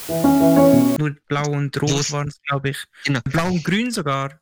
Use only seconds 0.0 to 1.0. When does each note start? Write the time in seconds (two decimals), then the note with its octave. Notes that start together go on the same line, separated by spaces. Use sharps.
0.09 E3
0.24 C#4
0.40 E3
0.56 C#4 C#5
0.73 B2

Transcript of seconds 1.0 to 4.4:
nur blau und rot waren, glaube ich. Genau. Blau und grün sogar,